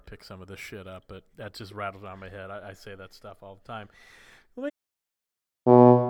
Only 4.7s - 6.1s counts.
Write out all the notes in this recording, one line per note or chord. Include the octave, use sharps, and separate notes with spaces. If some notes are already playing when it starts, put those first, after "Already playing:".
B2